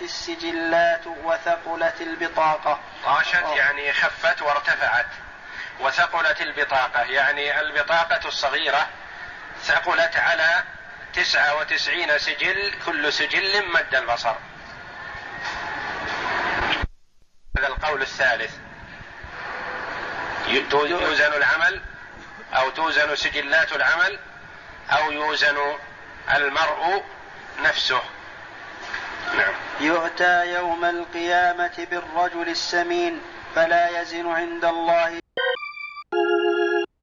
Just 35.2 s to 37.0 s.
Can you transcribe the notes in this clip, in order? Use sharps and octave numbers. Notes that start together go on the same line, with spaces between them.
B4 C5 F#5 A#5 G6
D6
F4 G#4 G#5 F6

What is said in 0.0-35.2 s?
السجلات وثقلت البطاقة. طاشت يعني خفت وارتفعت. وثقلت البطاقة يعني البطاقة الصغيرة ثقلت على تسعة وتسعين سجل كل سجل مد البصر. هذا القول الثالث. يوزن العمل أو توزن سجلات العمل أو يوزن المرء نفسه. نعم. يؤتى يوم القيامة بالرجل السمين فلا يزن عند الله